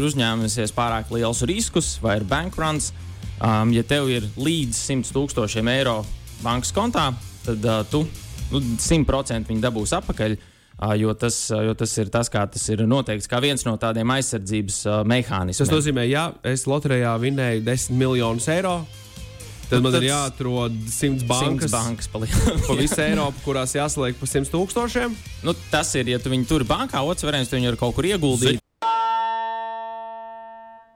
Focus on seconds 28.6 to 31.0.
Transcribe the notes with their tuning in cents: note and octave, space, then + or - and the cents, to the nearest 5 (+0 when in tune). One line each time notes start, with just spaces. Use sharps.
A3 +45